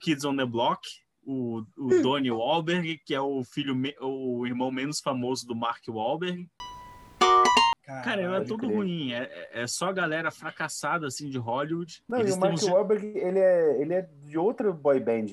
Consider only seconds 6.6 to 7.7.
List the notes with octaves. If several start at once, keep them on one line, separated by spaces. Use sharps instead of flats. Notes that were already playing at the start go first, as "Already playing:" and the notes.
Already playing: B5
F#4 A#4 D#5 C6 D6
B5
A#5 C6